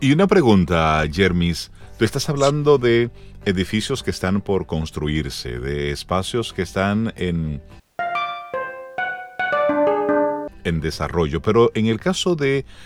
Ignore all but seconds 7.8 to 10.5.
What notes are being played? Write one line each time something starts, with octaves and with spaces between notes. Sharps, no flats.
F5
D6
C5
F#5
F#5
D5
D4
G#4
D4